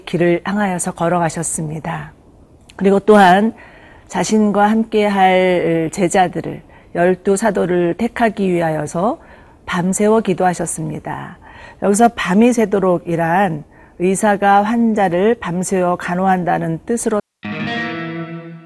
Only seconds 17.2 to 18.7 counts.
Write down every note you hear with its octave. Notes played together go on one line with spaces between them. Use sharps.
G#2
D#3
A#2
A#3
E3